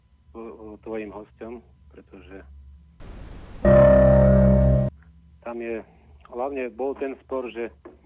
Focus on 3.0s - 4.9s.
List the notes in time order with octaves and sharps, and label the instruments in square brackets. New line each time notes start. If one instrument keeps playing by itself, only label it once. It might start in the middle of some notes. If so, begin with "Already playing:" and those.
[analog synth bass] C2 [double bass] C3 [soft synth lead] G3 [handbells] F4 D5 D#5